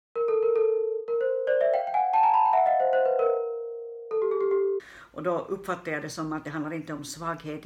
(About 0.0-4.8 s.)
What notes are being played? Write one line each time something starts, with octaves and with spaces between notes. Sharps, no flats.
A#4
A4
A#4
A4
A#4
C5
C5 D5
D5 E5
F5 G5
G5
F#5 G#5
G5 A5
G#5 A#5
A5 B5
G5
E5 F#5
D#5 F5
C5
C5
B4
A#4
A4
G4
G#4
G4
G4